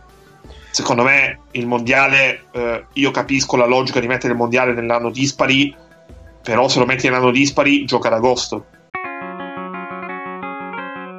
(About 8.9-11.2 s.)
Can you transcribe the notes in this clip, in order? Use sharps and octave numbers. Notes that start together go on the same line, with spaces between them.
F#4
C#4 F4
F#3
C#4
F#3
C#4 F4
F#3
F4
C#4 F#4
F#3
C#4 G#4
F#3
A#4
C#4 C5
F#3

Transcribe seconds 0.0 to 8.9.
secondo me il mondiale eh, io capisco la logica di mettere il mondiale nell'anno dispari però se lo metti nell'anno dispari gioca ad agosto